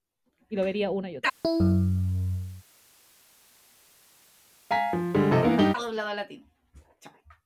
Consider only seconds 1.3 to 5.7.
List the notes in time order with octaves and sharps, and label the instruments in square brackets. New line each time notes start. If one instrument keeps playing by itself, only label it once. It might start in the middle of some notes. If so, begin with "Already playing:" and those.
[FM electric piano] E4
F#2
[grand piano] F5 G#5 A#5 B6
F3
D3 G3 G#3
C3 F3 A4 D#5
E3 A#3 B3 A#4
G2 G3 D#4 G4 G7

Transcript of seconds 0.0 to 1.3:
Y lo vería una y otra.